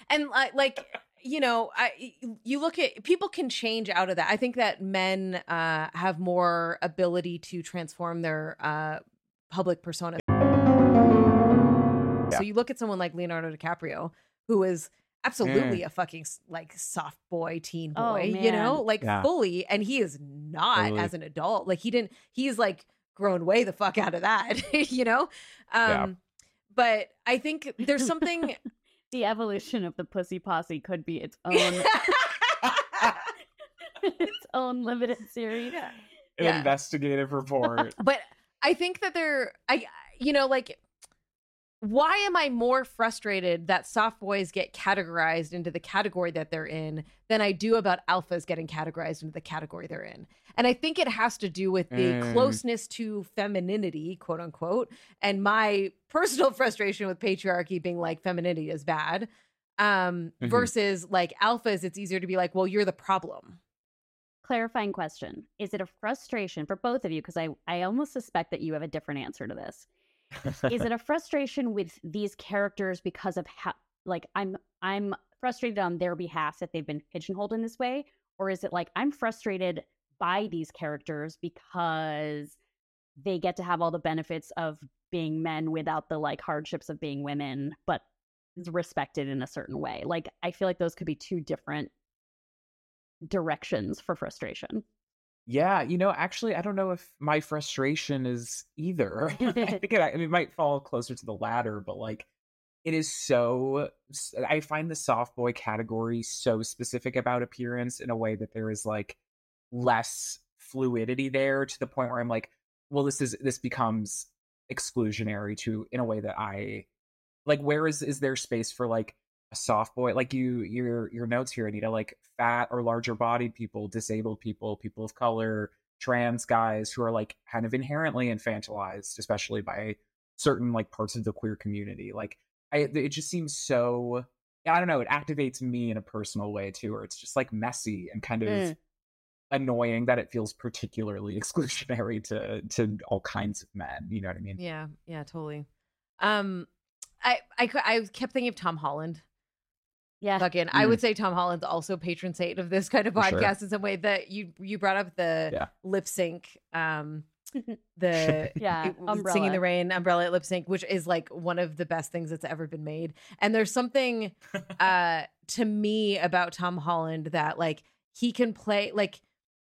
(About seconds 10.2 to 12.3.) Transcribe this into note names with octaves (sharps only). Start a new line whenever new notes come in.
G#1
C#4
G#1 C#4
C4
F#2 B3
A#3
F3
A3
G#1 A3
A#3
C#3 B3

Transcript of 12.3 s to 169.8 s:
So you look at someone like Leonardo DiCaprio, who is absolutely Mm. a fucking like soft boy, teen Oh, boy, you know, like Yeah. fully, and he is not Totally. as an adult. Like he didn't. He's like grown way the fuck out of that, you know. Um, Yeah. But I think there's something. the evolution of the pussy posse could be its own its own limited series. An Yeah. investigative report. but I think that they're I you know like why am I more frustrated that soft boys get categorized into the category that they're in than I do about alphas getting categorized into the category they're in? And I think it has to do with the Mm. closeness to femininity, quote unquote, and my personal frustration with patriarchy being like femininity is bad. Um, Mhm. versus like alphas, it's easier to be like, well, you're the problem. Clarifying question. Is it a frustration for both of you? Because I, I almost suspect that you have a different answer to this. Is it a frustration with these characters because of how like I'm I'm frustrated on their behalf that they've been pigeonholed in this way? Or is it like I'm frustrated by these characters because they get to have all the benefits of being men without the like hardships of being women, but is respected in a certain way? Like I feel like those could be two different directions for frustration. Yeah, you know, actually, I don't know if my frustration is either. I think it, it might fall closer to the latter, but like, it is so. I find the soft boy category so specific about appearance in a way that there is like less fluidity there to the point where I'm like, well, this is this becomes exclusionary to in a way that I like. Where is is there space for like soft boy like you your your notes here anita like fat or larger bodied people disabled people people of color trans guys who are like kind of inherently infantilized especially by certain like parts of the queer community like i it just seems so i don't know it activates me in a personal way too or it's just like messy and kind of Mm. annoying that it feels particularly exclusionary to to all kinds of men you know what i mean Yeah, yeah, totally. Um, I I I kept thinking of Tom Holland. Yeah. Fucking, I would say Tom Holland's also patron saint of this kind of For sure. podcast in some way. That you you brought up the Yeah. lip sync, um, the Yeah, it- Umbrella. singing the rain umbrella lip sync, which is like one of the best things that's ever been made. And there's something uh to me about Tom Holland that like he can play like